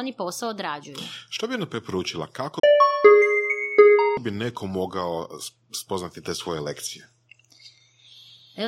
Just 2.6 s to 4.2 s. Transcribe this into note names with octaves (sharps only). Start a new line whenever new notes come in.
D5
C#6
G#4
C7
C#7
G#4
A#5